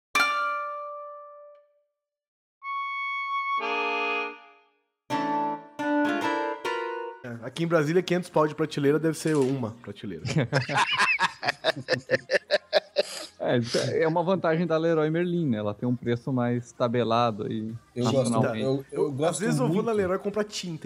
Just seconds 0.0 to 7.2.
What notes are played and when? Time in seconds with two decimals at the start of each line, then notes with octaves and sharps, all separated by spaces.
0.15 D5 F6
2.64 C#6
3.60 A#3 D4 G#4
5.10 E3 A3 C#4 D4
5.79 B3 D4
6.05 G#3 A3 F4
6.21 D4 E4 A4 A#4 C5
6.65 F4 F#4 A#4 B4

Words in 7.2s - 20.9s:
É, aqui em Brasília, 500 pau de prateleira deve ser uma prateleira. É, é uma vantagem da Leroy Merlin, né? Ela tem um preço mais tabelado aí. Eu gosto, eu, eu Eu, gosto às vezes eu vou muito- na Leroy comprar tinta,